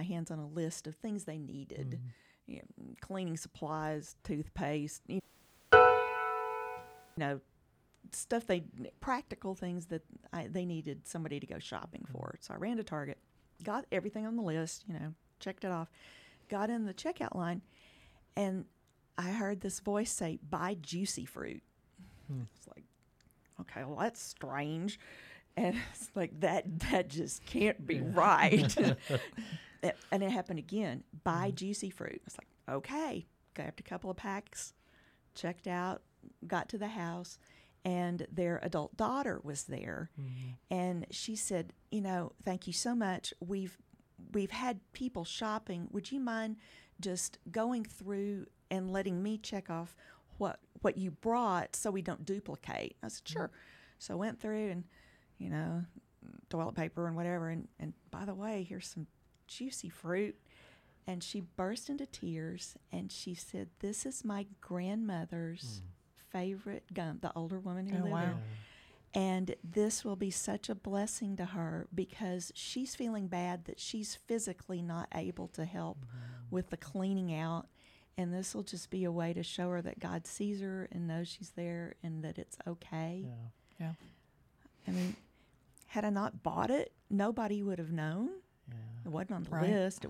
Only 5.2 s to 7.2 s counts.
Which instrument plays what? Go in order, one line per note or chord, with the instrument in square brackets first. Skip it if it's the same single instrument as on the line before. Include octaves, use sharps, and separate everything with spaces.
[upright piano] A4 B4 F#5 E6 F#6